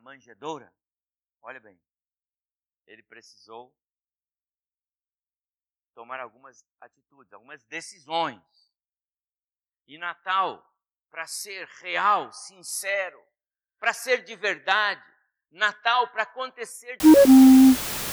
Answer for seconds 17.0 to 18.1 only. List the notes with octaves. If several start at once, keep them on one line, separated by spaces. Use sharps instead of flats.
D#4
C#5
C4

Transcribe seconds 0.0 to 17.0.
manjedoura, olha bem, ele precisou tomar algumas atitudes, algumas decisões. E Natal, para ser real, sincero, para ser de verdade, Natal, para acontecer